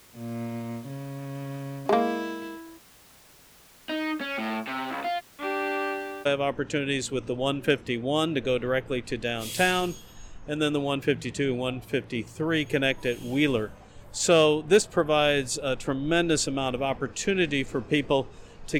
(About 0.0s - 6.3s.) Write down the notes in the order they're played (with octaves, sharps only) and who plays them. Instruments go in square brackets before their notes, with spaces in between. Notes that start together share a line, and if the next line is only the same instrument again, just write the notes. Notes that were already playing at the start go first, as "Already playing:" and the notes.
[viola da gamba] A#2
C#3
[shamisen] G#3 A#3 [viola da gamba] E4
[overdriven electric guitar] D#4
C#4
A2
C3
C#2
F4
[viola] D4 G4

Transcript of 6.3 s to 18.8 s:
have opportunities with the 151 to go directly to downtown, and then the 152 and 153 connect at Wheeler. So this provides a tremendous amount of opportunity for people to